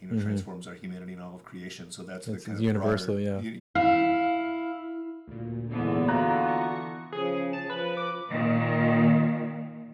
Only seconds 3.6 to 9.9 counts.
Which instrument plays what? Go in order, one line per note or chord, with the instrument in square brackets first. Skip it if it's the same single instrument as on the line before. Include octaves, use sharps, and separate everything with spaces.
[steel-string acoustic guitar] E4 [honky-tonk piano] F5
[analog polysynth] D2 A#2
[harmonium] E2 G#2 [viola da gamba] D3 E3 B3
[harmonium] F4 F#4 [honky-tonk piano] A#5 F#6
[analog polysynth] C#6 A#6 C#7
[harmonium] C#3 F3 [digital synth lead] G#4
[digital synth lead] A5
[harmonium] F3 [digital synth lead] B4
[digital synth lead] D6
[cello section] A#2 D#3